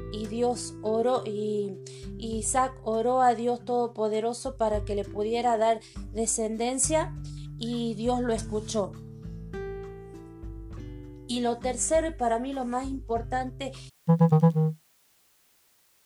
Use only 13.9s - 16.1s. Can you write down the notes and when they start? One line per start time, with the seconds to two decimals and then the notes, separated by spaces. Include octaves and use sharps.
14.09 E3
14.21 E3
14.32 D#3
14.43 E3
14.54 D#3